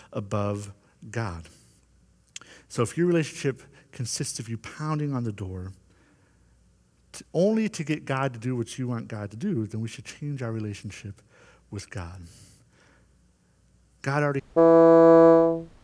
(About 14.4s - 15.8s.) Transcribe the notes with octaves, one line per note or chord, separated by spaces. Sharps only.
E3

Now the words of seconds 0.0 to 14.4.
above God. So if your relationship consists of you pounding on the door, only to get God to do what you want God to do, then we should change our relationship with God. God already